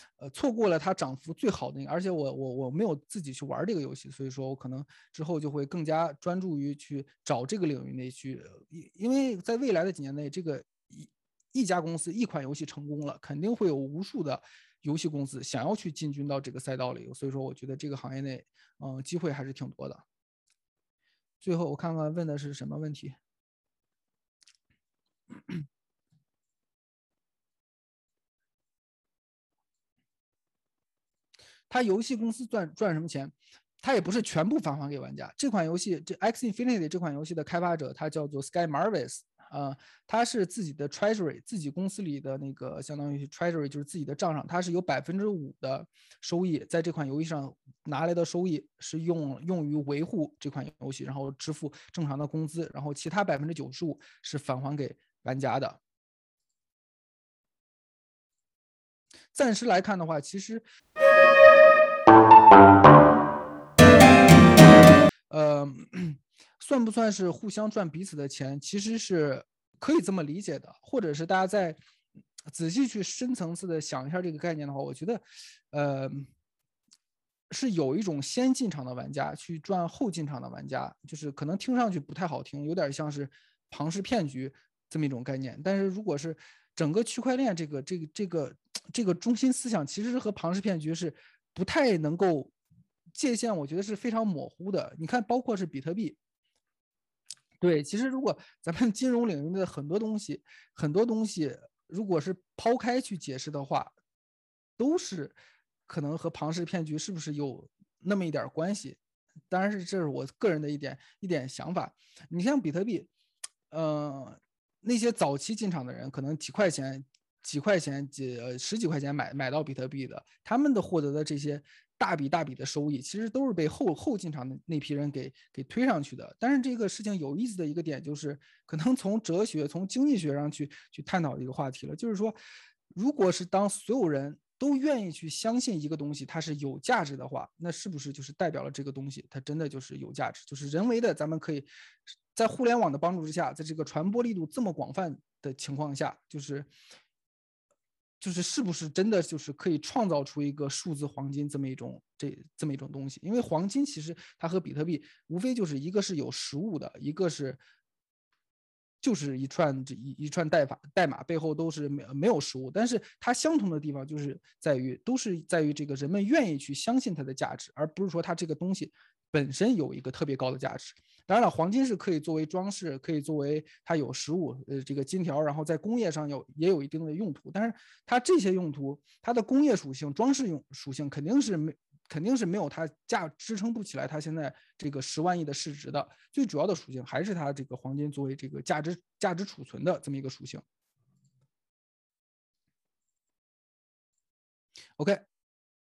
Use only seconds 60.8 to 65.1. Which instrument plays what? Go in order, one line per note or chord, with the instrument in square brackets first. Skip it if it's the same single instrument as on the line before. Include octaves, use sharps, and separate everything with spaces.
[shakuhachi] C#5 [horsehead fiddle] D#5
[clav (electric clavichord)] A2
A5
G2
D2
[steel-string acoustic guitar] A3 A#3 D4 D#4 B4 E5
G3 C4 F5 G#5
F3 G3 A#3
E3 G#3 A#3 C#4 D#4 F#4
D4 D#4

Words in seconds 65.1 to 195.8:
呃，算不算是互相赚彼此的钱，其实是可以这么理解的。或者是大家在仔细去深层次的想一下这个概念的话，我觉得，呃，是有一种先进场的玩家去赚后进场的玩家，就是可能听上去不太好听，有点像是庞氏骗局这么一种概念。但是如果是整个区块链这个这个这个这个中心思想，其实是和庞氏骗局是不太能够。界限我觉得是非常模糊的。你看，包括是比特币，对，其实如果咱们金融领域的很多东西，很多东西，如果是抛开去解释的话，都是可能和庞氏骗局是不是有那么一点关系？当然是这是我个人的一点一点想法。你像比特币，呃，那些早期进场的人，可能几块钱、几块钱、几呃十几块钱买买到比特币的，他们的获得的这些。大笔大笔的收益，其实都是被后后进场的那批人给给推上去的。但是这个事情有意思的一个点就是，可能从哲学、从经济学上去去探讨一个话题了，就是说，如果是当所有人都愿意去相信一个东西它是有价值的话，那是不是就是代表了这个东西它真的就是有价值？就是人为的，咱们可以在互联网的帮助之下，在这个传播力度这么广泛的情况下，就是。就是是不是真的就是可以创造出一个数字黄金这么一种这这么一种东西？因为黄金其实它和比特币无非就是一个是有实物的，一个是就是一串这一一串代码代码背后都是没没有实物，但是它相同的地方就是在于都是在于这个人们愿意去相信它的价值，而不是说它这个东西。本身有一个特别高的价值，当然了，黄金是可以作为装饰，可以作为它有实物，呃，这个金条，然后在工业上有也有一定的用途。但是它这些用途，它的工业属性、装饰用属性肯定是没，肯定是没有它价支撑不起来它现在这个十万亿的市值的。最主要的属性还是它这个黄金作为这个价值价值储存的这么一个属性。OK，